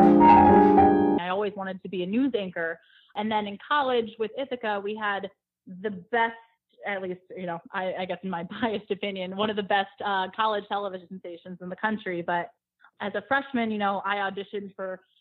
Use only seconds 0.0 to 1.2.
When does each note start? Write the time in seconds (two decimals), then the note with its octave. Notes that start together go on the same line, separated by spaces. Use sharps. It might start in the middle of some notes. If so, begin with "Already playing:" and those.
Already playing: F3 G#3 D4 G5
0.20 A#5
0.28 G#5
0.36 G5
0.45 G3 D4 F4 G#4 G#5
0.77 G5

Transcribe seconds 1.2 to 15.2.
I always wanted to be a news anchor. And then in college with Ithaca, we had the best, at least, you know, I, I guess in my biased opinion, one of the best uh, college television stations in the country. But as a freshman, you know, I auditioned for